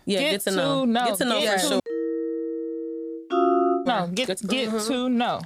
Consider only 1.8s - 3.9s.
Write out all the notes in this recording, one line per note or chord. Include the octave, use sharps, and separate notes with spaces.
E4 A#4
C#4 F4 F#4 F5 D#6 E6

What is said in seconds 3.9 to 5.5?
know. Get, Get to- know.